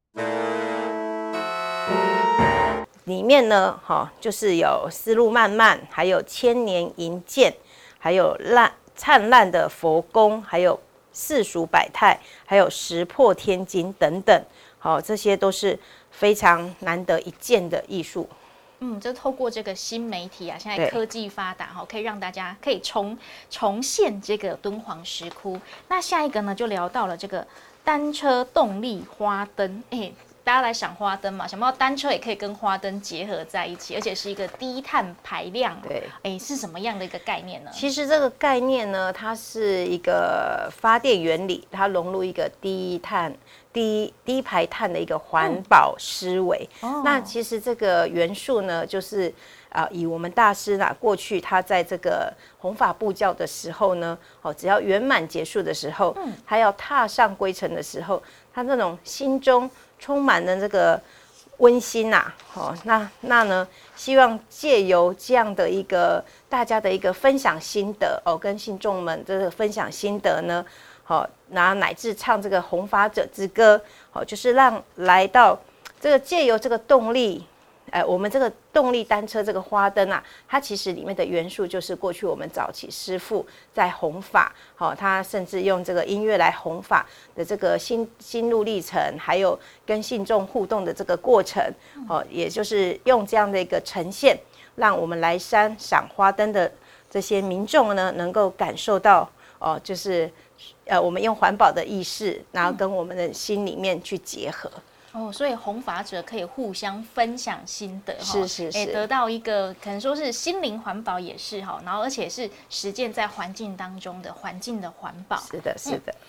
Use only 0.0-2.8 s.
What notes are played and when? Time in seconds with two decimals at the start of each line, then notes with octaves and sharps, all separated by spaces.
0.16 A#2 A3 E4
1.33 F3 F#4 E5
1.87 F#3 G3 A3 A#4 A#5
2.39 A1 D2 A#2 D3 D#3